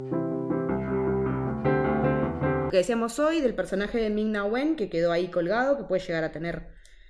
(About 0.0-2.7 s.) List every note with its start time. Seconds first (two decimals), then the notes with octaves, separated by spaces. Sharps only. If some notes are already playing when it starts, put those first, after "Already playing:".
Already playing: C3
0.11 E3 C4 E4 G4
0.31 C3
0.50 E3 C4 E4 G4
0.69 C2
0.88 C3 G3
1.07 C2
1.26 C3 G3
1.45 D2
1.64 D3 C4 G4
1.84 D2
2.03 D3 C4 G4
2.22 E2
2.41 D3 C4 G4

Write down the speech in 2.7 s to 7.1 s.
que decíamos hoy del personaje de Ming Na Wen, que quedó ahí colgado, que puede llegar a tener